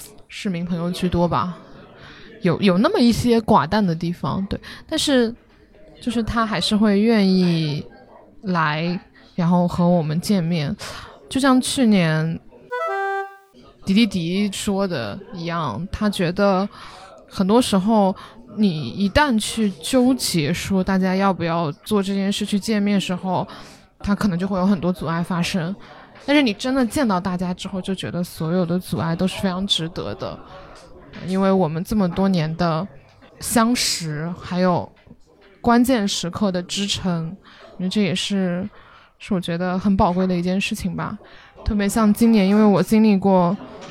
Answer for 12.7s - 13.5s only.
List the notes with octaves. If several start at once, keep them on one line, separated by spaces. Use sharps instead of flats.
B4
E5
G4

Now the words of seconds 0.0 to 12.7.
市民朋友居多吧，有有那么一些寡淡的地方，对，但是就是他还是会愿意来，然后和我们见面，就像去年